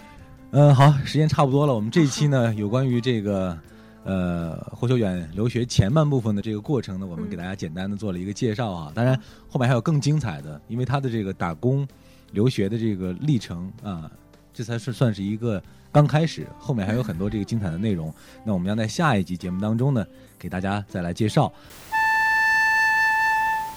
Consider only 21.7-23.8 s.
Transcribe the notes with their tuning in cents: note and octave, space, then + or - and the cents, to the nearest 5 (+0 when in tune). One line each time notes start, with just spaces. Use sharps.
A5 +5